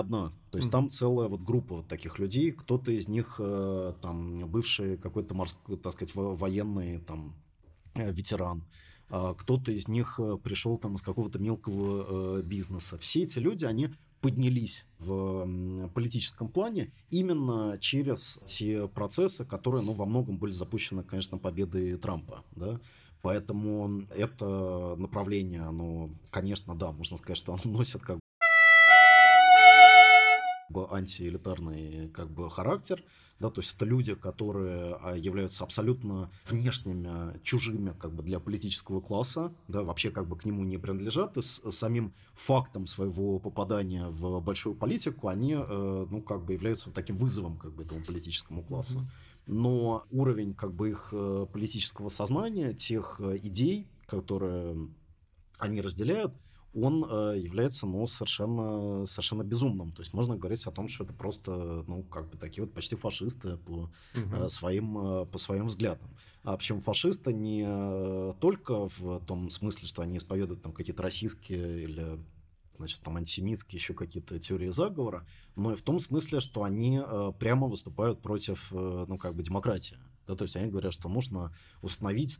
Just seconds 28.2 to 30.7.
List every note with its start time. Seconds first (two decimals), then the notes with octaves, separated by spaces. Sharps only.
28.43 E5
28.89 F#5
29.58 A4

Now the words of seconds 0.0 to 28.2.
одна. То есть mm-hmm. там целая вот группа вот таких людей. Кто-то из них э, там бывший какой-то морской, так сказать, военный там э, ветеран. А кто-то из них э, пришел там из какого-то мелкого бизнеса. Все эти люди, они поднялись в политическом плане именно через те процессы, которые, ну, во многом были запущены, конечно, победой Трампа, да, Поэтому это направление, оно, конечно, да, можно сказать, что оно носит как